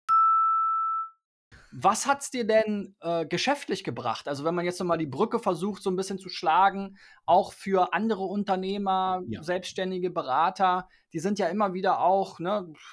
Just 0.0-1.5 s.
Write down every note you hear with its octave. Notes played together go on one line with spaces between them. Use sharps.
E6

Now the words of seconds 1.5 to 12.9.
Was hat's dir denn äh, geschäftlich gebracht? Also wenn man jetzt noch mal die Brücke versucht, so ein bisschen zu schlagen, auch für andere Unternehmer, ja. selbstständige Berater, die sind ja immer wieder auch, ne,